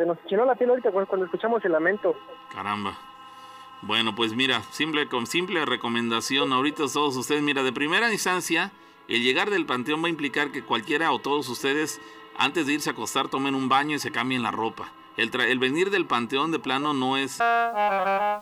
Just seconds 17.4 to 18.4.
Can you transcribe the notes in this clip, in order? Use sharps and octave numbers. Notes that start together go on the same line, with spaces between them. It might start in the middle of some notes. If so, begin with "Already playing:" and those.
Already playing: A#3
G#3
G3
F#3
G3
G#3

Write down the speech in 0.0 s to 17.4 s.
nos llenó la piel ahorita cuando escuchamos el lamento. Caramba. Bueno, pues mira, simple, con simple recomendación, ahorita todos ustedes, mira, de primera instancia, el llegar del panteón va a implicar que cualquiera o todos ustedes, antes de irse a acostar, tomen un baño y se cambien la ropa. El, venir del panteón de plano no es,